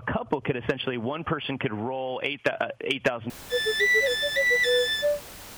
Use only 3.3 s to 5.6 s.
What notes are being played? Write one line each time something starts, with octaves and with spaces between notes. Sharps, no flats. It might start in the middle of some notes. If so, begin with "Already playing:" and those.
B4 A6
A4
G#4 B6
A4
C#5
B4 A6
D5
C#5 B6
B4
B4 A6
D5